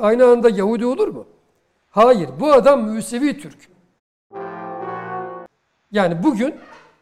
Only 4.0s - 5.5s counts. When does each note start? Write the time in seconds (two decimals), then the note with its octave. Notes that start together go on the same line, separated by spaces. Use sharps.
4.31 A2 F3 G4
4.78 A#2 F3 F#4